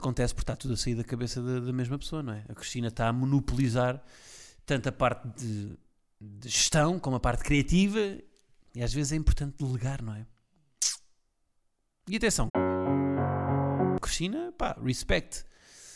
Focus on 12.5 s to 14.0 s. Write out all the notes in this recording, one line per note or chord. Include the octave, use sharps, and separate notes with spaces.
F#2
C#3
F#1
C#3
F#3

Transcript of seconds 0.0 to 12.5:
acontece porque está tudo a sair da cabeça da, da mesma pessoa, não é? A Cristina está a monopolizar tanto a parte de, de gestão como a parte criativa e às vezes é importante delegar, não é? E atenção,